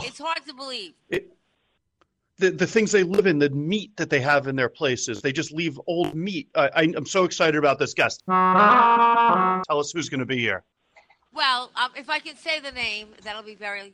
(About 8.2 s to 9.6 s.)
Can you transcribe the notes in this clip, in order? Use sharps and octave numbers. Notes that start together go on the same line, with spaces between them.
F#3
F#3
G#3
B3
A#3
A#3
A#3
F3
F#3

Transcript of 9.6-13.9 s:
Tell us who's going to be here. Well, um, if I can say the name, that'll be very.